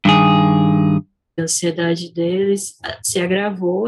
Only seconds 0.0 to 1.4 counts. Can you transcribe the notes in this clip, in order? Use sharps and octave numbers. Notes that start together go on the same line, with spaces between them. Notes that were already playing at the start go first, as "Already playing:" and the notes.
G2 D#3 G#4